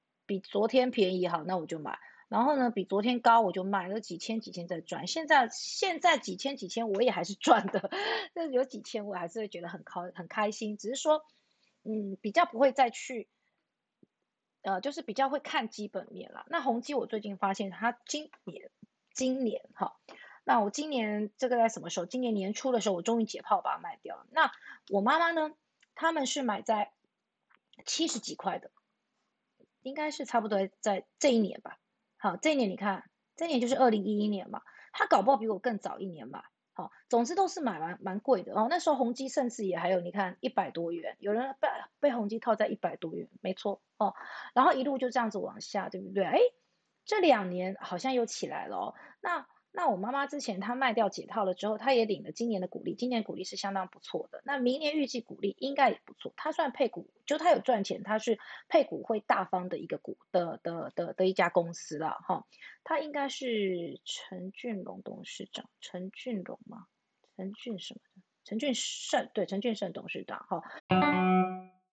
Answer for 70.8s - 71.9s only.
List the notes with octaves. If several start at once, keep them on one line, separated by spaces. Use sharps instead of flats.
F#3
D4
F#3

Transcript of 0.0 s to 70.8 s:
比昨天便宜哈，那我就买。然后呢，比昨天高我就卖了几千几千在赚。现在现在几千几千我也还是赚的，但是有几千我还是会觉得很开很开心。只是说，嗯，比较不会再去，呃，就是比较会看基本面了。那宏基我最近发现它今年今年哈。那我今年这个在什么时候？今年年初的时候，我终于解剖把它卖掉了。那我妈妈呢？他们是买在七十几块的，应该是差不多在这一年吧。好，这一年你看，这一年就是二零一一年嘛。他搞不好比我更早一年吧。好，总之都是买完蛮贵的哦。那时候宏基甚至也还有，你看一百多元，有人被被宏基套在一百多元，没错哦。然后一路就这样子往下，对不对？哎，这两年好像又起来了哦。那那我妈妈之前她卖掉解套了之后，她也领了今年的股利，今年股利是相当不错的。那明年预计股利应该也不错。她算配股，就她有赚钱，她是配股会大方的一个股的的的的一家公司了哈。她应该是陈俊龙董事长，陈俊龙吗？陈俊什么的？陈俊胜对，陈俊胜董事长哈。